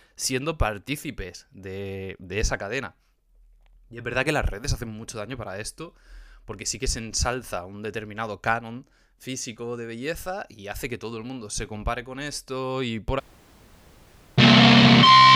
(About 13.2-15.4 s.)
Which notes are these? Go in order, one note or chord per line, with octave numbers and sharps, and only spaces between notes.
C2 A#2
C2 C6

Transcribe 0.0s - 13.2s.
siendo partícipes de, esa cadena. Y es verdad que las redes hacen mucho daño para esto, porque sí que se ensalza un determinado canon físico de belleza y hace que todo el mundo se compare con esto y por